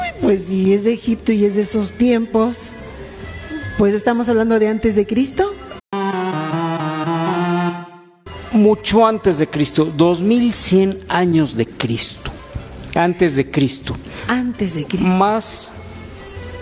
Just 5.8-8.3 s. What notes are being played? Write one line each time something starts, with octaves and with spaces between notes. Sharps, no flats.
G3
F#3
D#3
E3
D#3
E3
F#3
F3